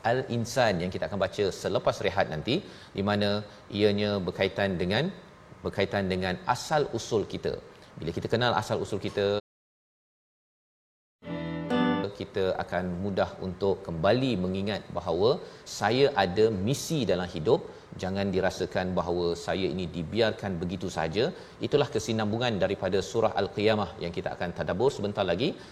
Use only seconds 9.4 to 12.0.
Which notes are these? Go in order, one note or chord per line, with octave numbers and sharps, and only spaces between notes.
E2 E3 D4
G2 F3 B3 D4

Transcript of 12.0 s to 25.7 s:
kita akan mudah untuk kembali mengingat bahawa saya ada misi dalam hidup. Jangan dirasakan bahawa saya ini dibiarkan begitu saja. Itulah kesinambungan daripada surah al-qiyamah yang kita akan tadabbur sebentar lagi.